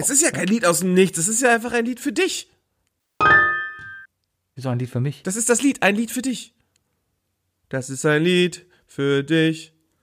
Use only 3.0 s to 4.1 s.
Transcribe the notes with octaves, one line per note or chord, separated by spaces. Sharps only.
D#6 G6 A6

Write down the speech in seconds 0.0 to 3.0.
es ist ja kein Lied aus dem Nichts, es ist ja einfach ein Lied für dich.